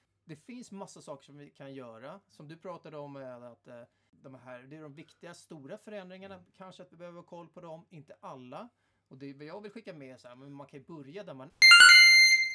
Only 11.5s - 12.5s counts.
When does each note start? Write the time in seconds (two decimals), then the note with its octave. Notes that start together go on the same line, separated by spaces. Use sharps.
11.62 C7
11.71 F6
11.80 F#6
11.89 C7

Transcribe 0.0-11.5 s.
det finns massa saker som vi kan göra. Som du pratade om att eh, de här, det är de viktiga stora förändringarna. Kanske att vi behöver ha koll på dem. Inte alla. Och det jag vill skicka med så här, men man kan ju börja där man